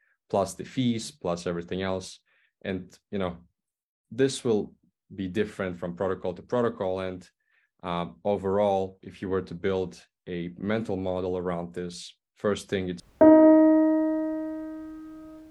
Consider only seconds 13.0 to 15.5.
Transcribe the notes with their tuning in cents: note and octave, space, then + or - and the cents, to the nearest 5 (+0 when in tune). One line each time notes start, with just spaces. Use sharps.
D#4 +15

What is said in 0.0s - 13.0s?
plus the fees, plus everything else. And you know this will be different from protocol to protocol. And um, overall, if you were to build a mental model around this, first thing you'd